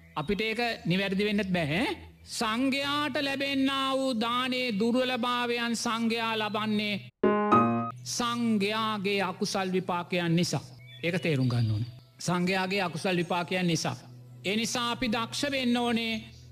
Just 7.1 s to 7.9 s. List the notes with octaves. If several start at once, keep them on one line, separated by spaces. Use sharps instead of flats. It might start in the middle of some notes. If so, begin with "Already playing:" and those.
G#3
A#2 D#6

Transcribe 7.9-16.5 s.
සංඝයාගේ අකුසල් විපාකයන් නිසා. ඒක තේරුම් ගන්න ඕන. සංඝයාගේ අකුසල් විපාකයන් නිසා. එනිසා අපි දක්ෂ වෙන්න ඕනේ